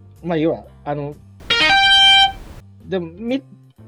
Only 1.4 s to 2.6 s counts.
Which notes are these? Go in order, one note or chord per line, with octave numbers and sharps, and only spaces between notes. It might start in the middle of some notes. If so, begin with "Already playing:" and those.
A#4
D#4
G5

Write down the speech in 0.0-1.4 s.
まあ、要は、あの、